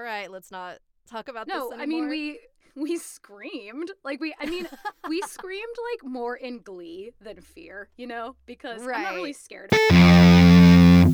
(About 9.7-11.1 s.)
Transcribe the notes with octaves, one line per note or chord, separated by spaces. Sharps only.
A4
F2